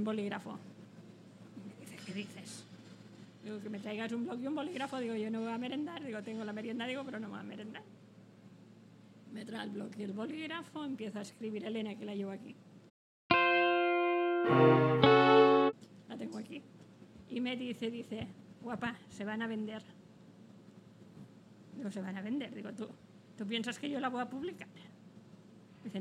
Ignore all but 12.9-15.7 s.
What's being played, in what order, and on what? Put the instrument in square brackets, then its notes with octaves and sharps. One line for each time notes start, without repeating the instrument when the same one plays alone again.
[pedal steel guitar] F4 C5
[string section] C3 D#3
[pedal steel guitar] C#4 F#4 [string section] A4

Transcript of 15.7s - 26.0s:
La tengo aquí. Y me dice, dice, guapa, se van a vender. Digo, se van a vender. Digo, ¿tú, ¿tú piensas que yo la voy a publicar? Dice,